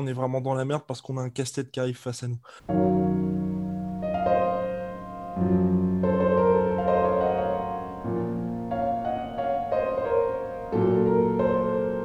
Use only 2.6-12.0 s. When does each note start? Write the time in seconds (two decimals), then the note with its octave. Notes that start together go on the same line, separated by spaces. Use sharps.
2.69 F#2 D#3 F#3 C#5 F5
4.02 D#5
4.14 F5
4.26 C5 D#5
5.36 F#2 F3
6.03 A4 C5
6.20 A4 C5
6.37 A#4
6.54 A4
6.70 A4
6.78 F5
6.88 C5 D#5
7.04 C#5 F5
7.21 D#5 F#5
7.38 C#5 F5
8.04 A#2 F3
8.71 C#5 F5
9.05 D#5 F#5
9.38 C#5 F5
9.72 C5 D#5
9.98 C5
10.05 A#4 C#5
10.72 A#2 F#3 A4
11.06 A#4
11.39 A4 C5